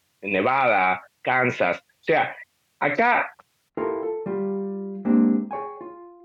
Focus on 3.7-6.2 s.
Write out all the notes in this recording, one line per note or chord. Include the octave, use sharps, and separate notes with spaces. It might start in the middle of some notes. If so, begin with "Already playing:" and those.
E4 F4 G4 A4 A#4
A4
G3 F4 G4
G#3 A#3 C4 D4 G4
G#4 C#5 G5 G#5
F4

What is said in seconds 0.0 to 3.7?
Nevada, Kansas. O sea, acá